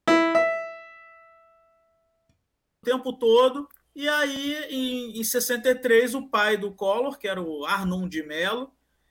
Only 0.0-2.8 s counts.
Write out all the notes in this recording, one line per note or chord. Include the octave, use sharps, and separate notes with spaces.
E4
E5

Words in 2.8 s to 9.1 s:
tempo todo, e aí, em, em 63, o pai do Collor, que era o Arnon de Mello,